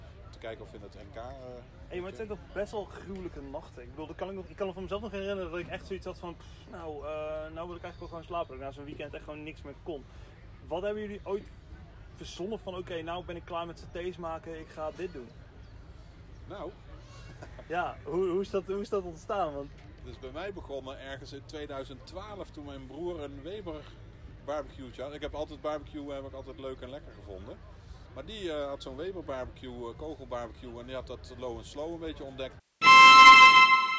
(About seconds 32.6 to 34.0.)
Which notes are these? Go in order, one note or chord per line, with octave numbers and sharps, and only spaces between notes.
C6 E6